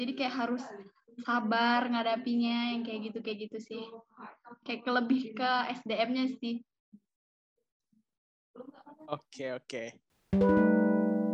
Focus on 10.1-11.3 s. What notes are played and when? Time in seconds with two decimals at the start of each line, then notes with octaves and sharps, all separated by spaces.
10.33 G3
10.41 B4
10.49 D#4
10.57 A3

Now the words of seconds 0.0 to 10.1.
Jadi kayak harus sabar ngadapinya yang kayak gitu kayak gitu sih kayak lebih ke SDM-nya sih Oke oke,